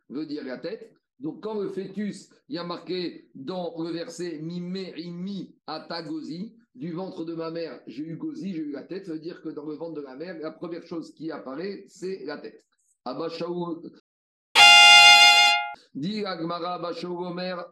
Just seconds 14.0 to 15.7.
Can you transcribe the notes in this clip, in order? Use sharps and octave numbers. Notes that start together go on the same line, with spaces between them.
F5 G#5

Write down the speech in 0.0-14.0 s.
veut dire la tête. Donc, quand le fœtus, il y a marqué dans le verset Mimé imi ata gozi, du ventre de ma mère, j'ai eu gozi, j'ai eu la tête, ça veut dire que dans le ventre de la mère, la première chose qui apparaît, c'est la tête. Abashaou,